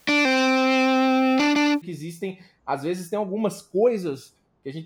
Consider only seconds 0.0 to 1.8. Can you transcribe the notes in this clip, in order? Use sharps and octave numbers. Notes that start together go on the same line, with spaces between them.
D4
C4
D4
D4